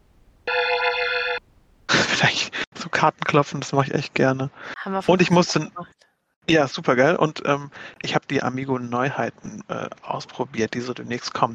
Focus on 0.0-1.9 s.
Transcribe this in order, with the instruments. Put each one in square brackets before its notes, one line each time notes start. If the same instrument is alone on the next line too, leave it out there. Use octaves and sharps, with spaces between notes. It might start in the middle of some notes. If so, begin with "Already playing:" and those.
[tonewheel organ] B4 F5 G#5 A5